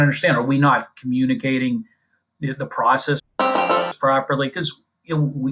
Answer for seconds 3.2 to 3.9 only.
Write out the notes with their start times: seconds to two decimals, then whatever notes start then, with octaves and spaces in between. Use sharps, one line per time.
3.39 C4 G4
3.55 F3 G4
3.69 F3 F4 A4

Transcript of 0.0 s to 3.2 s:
understand. Are we not communicating the, the process